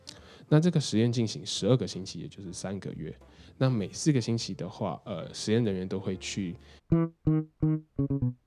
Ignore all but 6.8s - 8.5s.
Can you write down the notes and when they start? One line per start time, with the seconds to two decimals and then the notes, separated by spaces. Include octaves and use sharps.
6.92 E3
7.27 D#3
7.63 D#3
7.99 C#3
8.10 C#3
8.22 B2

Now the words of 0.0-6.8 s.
那这个实验进行十二个星期，也就是三个月。那每四个星期的话，呃，实验人员都会去。